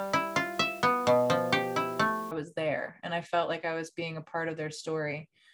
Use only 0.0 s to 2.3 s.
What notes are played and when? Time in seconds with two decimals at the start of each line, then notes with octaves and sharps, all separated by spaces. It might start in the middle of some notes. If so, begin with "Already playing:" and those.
Already playing: G3
0.13 E4
0.36 F4
0.59 E5
0.83 B3
1.07 B2
1.30 F3
1.52 G4
1.76 E4
1.99 A3